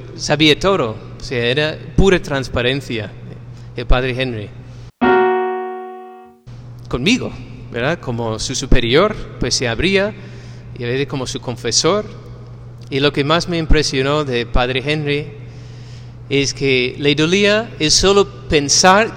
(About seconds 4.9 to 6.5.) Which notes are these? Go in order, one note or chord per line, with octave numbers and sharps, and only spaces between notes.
A#3 F#4 F6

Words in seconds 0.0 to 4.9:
sabía todo, o sea, era pura transparencia el padre Henry